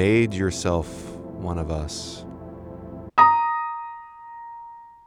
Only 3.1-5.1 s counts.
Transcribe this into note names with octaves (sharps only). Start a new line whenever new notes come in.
A#5 D#6